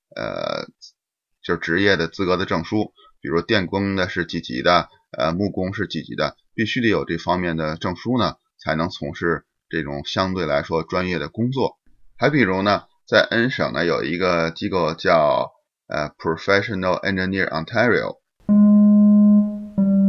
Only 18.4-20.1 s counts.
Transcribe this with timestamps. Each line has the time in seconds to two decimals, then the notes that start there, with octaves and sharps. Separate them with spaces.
18.49 G#3
19.78 G3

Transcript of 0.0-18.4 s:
呃就是职业的资格的证书。比如电工的是几级的，呃，木工是几级的，必须得有这方面的证书呢，才能从事这种相对来说专业的工作。还比如呢，在 N 省呢有一个机构叫 呃 Professional Engineer Ontario，